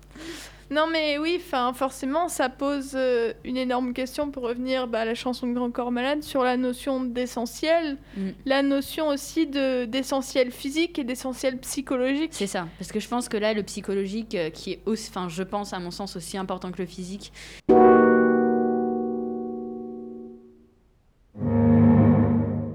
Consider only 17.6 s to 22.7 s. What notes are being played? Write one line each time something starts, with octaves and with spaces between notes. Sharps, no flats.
A#3 D#4 F#4 G4 B4
D#2 G#2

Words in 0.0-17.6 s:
non, mais oui, enfin, forcément, ça pose euh, une énorme question pour revenir bah, à la chanson de Grand Corps Malade sur la notion d'essentiel, Mm. la notion aussi de d'essentiel physique et d'essentiel psychologique. C'est ça. Parce que je pense que là, le psychologique, euh, qui est aussi, enfin, je pense, à mon sens, aussi important que le physique,